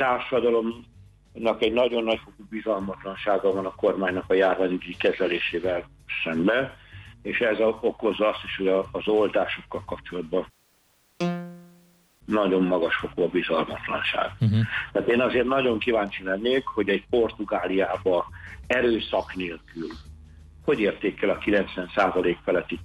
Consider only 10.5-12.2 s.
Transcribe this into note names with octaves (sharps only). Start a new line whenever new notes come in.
F3